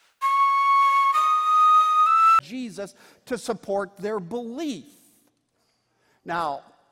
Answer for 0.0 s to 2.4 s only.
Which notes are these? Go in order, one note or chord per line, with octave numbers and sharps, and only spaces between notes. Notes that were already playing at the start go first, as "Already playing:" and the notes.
C#6
D#6
E6